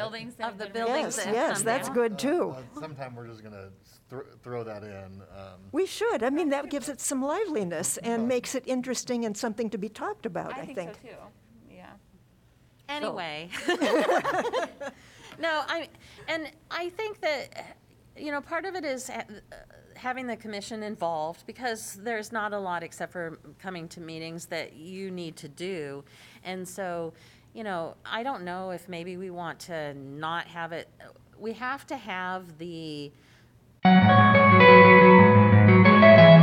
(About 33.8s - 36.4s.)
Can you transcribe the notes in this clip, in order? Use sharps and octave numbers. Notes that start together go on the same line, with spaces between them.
F#3 F#5
G#2
C#5
G#2
G#2 C#5
F#3
B4
F#3
F#3
F#3
G#2
G#2
G#2
F#3
G#3 C#5
G#2 E5
E3 E5